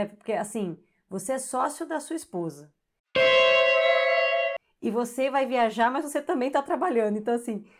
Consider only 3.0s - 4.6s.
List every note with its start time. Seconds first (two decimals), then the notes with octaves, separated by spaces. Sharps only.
3.16 C5 C#5 E5